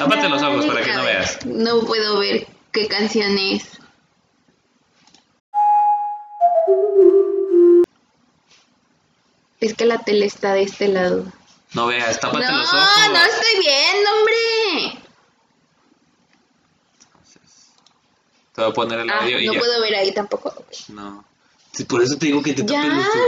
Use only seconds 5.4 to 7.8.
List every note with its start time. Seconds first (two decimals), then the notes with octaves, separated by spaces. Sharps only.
5.55 G#5
6.41 F5
6.54 E5
6.67 G4
6.81 G#4
6.94 G4
7.02 F4
7.10 G4
7.48 F4